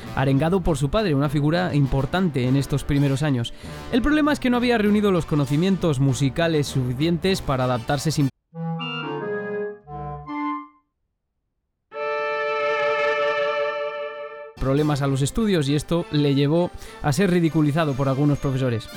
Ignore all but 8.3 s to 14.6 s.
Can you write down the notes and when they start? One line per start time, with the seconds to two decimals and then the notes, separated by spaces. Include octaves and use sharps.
8.55 E3
8.80 D#3 A#3 B3 D6 E6 F6
9.02 D3 C#4 D#4 F4
9.20 B2 F3 G3 G#3 A#3 G#4
9.85 C2 D3
10.27 D4 C6
11.94 A4 D5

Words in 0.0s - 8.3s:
arengado por su padre, una figura importante en estos primeros años. El problema es que no había había reunido los conocimientos musicales suficientes para adaptarse sin